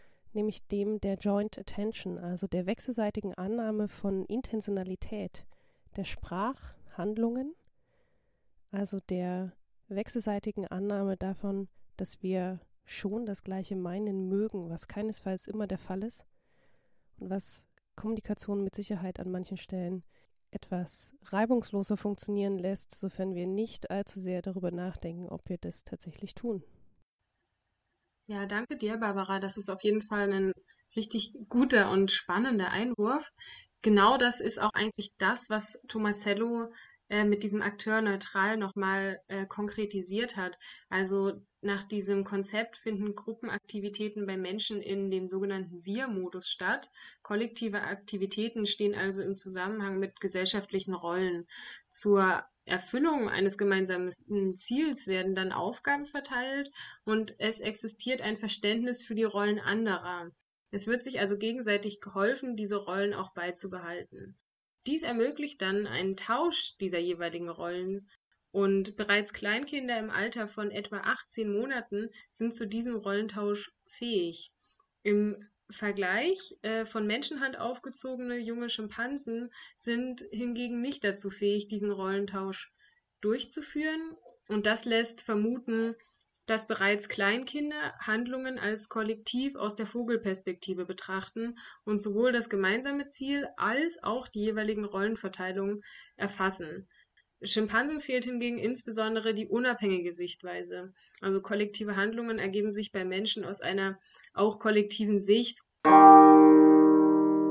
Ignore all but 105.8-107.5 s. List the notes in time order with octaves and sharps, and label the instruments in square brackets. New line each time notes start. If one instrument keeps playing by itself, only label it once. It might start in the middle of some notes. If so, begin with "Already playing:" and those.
[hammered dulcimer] D#3 G3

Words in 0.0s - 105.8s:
nämlich dem der Joint Attention, also der wechselseitigen Annahme von Intentionalität der Sprachhandlungen, also der wechselseitigen Annahme davon, dass wir schon das Gleiche meinen mögen, was keinesfalls immer der Fall ist, was Kommunikation mit Sicherheit an manchen Stellen etwas reibungsloser funktionieren lässt, sofern wir nicht allzu sehr darüber nachdenken, ob wir das tatsächlich tun. Ja, danke dir, Barbara. Das ist auf jeden Fall ein richtig guter und spannender Einwurf. Genau das ist auch eigentlich das, was Tomasello äh, mit diesem Akteur neutral nochmal äh, konkretisiert hat. Also nach diesem Konzept finden Gruppenaktivitäten bei Menschen in dem sogenannten Wir-Modus statt. Kollektive Aktivitäten stehen also im Zusammenhang mit gesellschaftlichen Rollen. Zur Erfüllung eines gemeinsamen Ziels werden dann Aufgaben verteilt und es existiert ein Verständnis für die Rollen anderer. Es wird sich also gegenseitig geholfen, diese Rollen auch beizubehalten. Dies ermöglicht dann einen Tausch dieser jeweiligen Rollen. Und bereits Kleinkinder im Alter von etwa 18 Monaten sind zu diesem Rollentausch fähig. Im Vergleich äh, von Menschenhand aufgezogene junge Schimpansen sind hingegen nicht dazu fähig, diesen Rollentausch durchzuführen. Und das lässt vermuten, dass bereits Kleinkinder Handlungen als Kollektiv aus der Vogelperspektive betrachten und sowohl das gemeinsame Ziel als auch die jeweiligen Rollenverteilungen erfassen. Schimpansen fehlt hingegen insbesondere die unabhängige Sichtweise. Also kollektive Handlungen ergeben sich bei Menschen aus einer auch kollektiven Sicht